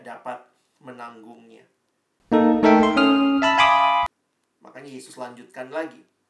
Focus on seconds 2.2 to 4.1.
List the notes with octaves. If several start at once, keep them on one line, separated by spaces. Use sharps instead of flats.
A#3 D#4 A4
A3 D#4 A4 A#4 E5 G5
C6
C#4 D#6 F6
E5 A5 B5 E6
F5 G#5 B5 C6 D6 D#6